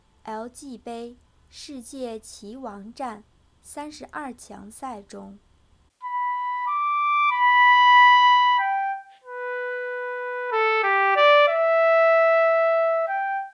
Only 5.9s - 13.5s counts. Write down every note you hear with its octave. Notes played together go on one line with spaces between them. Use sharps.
B5
D6
B5
G5
B4
A4
G4
D5
E5
G5